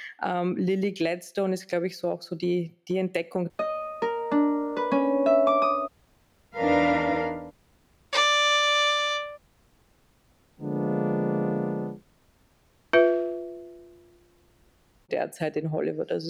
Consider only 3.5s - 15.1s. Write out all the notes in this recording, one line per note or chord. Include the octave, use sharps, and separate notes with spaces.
D#5
A#4
D4
B4
C#4
E5
D6
D#6
E2 D4 D#4 A#4 B4 F5
D5
D3 F3 G#3 A#3 B3 D4
F4 B4 E5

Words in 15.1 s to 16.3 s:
derzeit in Hollywood. Also